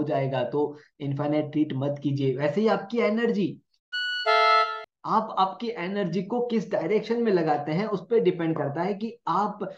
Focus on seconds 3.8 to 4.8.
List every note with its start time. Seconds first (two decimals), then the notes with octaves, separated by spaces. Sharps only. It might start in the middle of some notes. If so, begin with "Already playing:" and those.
3.93 F#6
4.26 A4 E5 F5